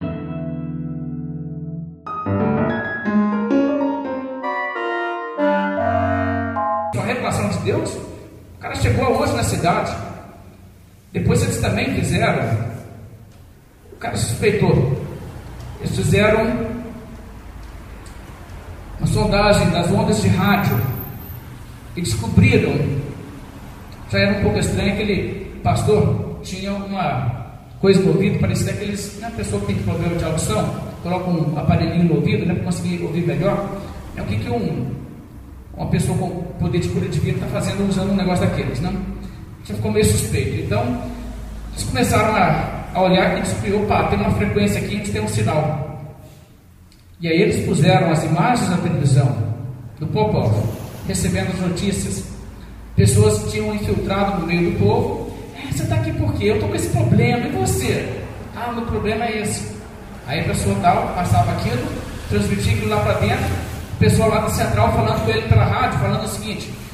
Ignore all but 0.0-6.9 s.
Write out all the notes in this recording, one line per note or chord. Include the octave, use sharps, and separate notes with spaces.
E2 D3 B3 E5
D#6
G2
D2
A#1
G#6
G#6
G#3
A#4
C#4
D5
A#5
C4
F#4 D5 B5
D#4 F4 A#4
G3 D4 D5
F#2 A#3 E5 F5
E5 G#5 C6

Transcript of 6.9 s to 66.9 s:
Uma revelação de Deus? O cara chegou hoje na cidade depois eles também fizeram, o cara suspeitou, eles fizeram uma sondagem das ondas de rádio e descobriram, já era um pouco estranho, aquele pastor tinha uma coisa no ouvido, parecia aqueles, uma pessoa que tem problema de audição, coloca um aparelhinho no ouvido né, para conseguir ouvir melhor. É o que, que um, uma pessoa com poder de cura divina está fazendo usando um negócio daqueles, não? já ficou meio suspeito. Então, eles começaram a, a olhar e descobriu, opa, tem uma frequência aqui, a gente tem um sinal. E aí eles puseram as imagens na televisão do povo, recebendo as notícias. Pessoas tinham infiltrado no meio do povo. É, você está aqui por quê? Eu estou com esse problema. E você? Ah, meu problema é esse. Aí a pessoa tal passava aquilo, transmitia aquilo lá para dentro. O pessoal lá da central falando com ele pela rádio, falando o seguinte: